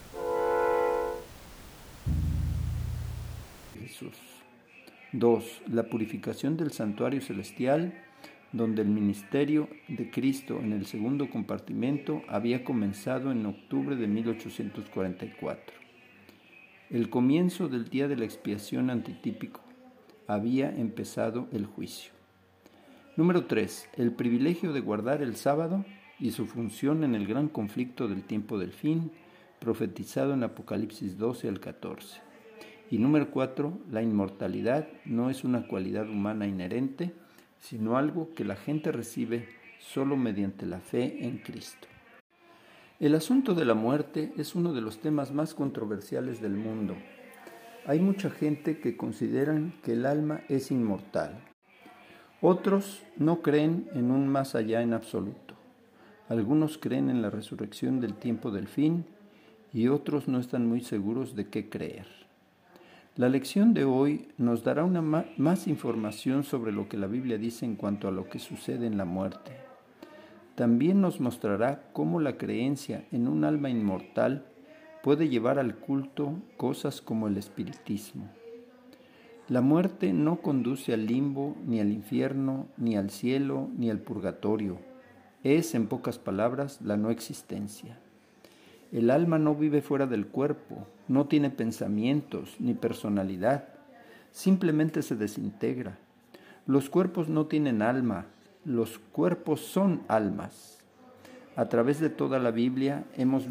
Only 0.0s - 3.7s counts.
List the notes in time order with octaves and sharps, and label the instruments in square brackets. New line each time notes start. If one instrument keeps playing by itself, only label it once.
[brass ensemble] C#4 F4 A4 B4
[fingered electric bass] A#1 E2 A#2 D3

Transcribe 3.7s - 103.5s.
Jesús. 2. La purificación del santuario celestial, donde el ministerio de Cristo en el segundo compartimento había comenzado en octubre de 1844. El comienzo del día de la expiación antitípico. Había empezado el juicio. Número 3. El privilegio de guardar el sábado y su función en el gran conflicto del tiempo del fin profetizado en Apocalipsis 12 al 14. Y número 4, la inmortalidad no es una cualidad humana inherente, sino algo que la gente recibe solo mediante la fe en Cristo. El asunto de la muerte es uno de los temas más controversiales del mundo. Hay mucha gente que consideran que el alma es inmortal. Otros no creen en un más allá en absoluto. Algunos creen en la resurrección del tiempo del fin y otros no están muy seguros de qué creer. La lección de hoy nos dará una más información sobre lo que la Biblia dice en cuanto a lo que sucede en la muerte. También nos mostrará cómo la creencia en un alma inmortal puede llevar al culto cosas como el espiritismo. La muerte no conduce al limbo, ni al infierno, ni al cielo, ni al purgatorio. Es, en pocas palabras, la no existencia. El alma no vive fuera del cuerpo, no tiene pensamientos ni personalidad, simplemente se desintegra. Los cuerpos no tienen alma, los cuerpos son almas. A través de toda la Biblia hemos